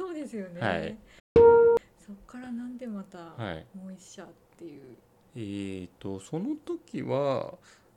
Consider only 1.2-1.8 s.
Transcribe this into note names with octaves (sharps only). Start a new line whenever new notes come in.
A#4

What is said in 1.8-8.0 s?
そっからなんでまたはい。もう一社っていう、えー、とその時は